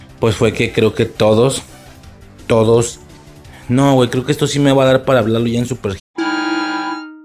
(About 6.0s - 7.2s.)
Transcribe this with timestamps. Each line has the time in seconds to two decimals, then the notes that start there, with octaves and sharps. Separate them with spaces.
6.18 D#4 E4 G5 G#5 B5 F6